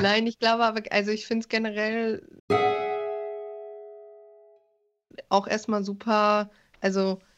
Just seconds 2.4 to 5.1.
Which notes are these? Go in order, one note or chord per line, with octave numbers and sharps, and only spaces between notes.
G#4 E5 F#5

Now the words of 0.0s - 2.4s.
Nein, ich glaube aber, also ich finde es generell